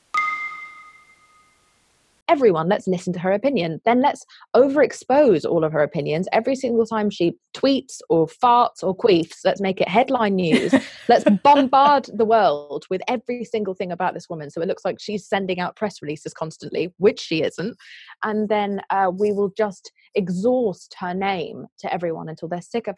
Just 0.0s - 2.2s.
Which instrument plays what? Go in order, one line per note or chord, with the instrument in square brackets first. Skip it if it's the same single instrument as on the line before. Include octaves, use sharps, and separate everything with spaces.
[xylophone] D#6 C7